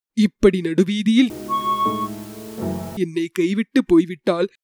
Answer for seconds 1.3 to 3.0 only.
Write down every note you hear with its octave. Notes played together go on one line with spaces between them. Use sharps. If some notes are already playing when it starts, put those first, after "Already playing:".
Already playing: C#2 B2 G#3 D#4
C#6
A2 G#3 D#4 A4
F#1 F#2 E3 A3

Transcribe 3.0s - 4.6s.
என்னை கைவிட்டு போய்விட்டால்